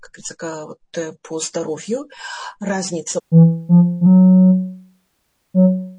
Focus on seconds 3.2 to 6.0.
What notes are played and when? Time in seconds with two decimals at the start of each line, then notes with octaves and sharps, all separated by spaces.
3.32 E3
3.69 F3
4.01 F3
4.06 F#3
5.54 F#3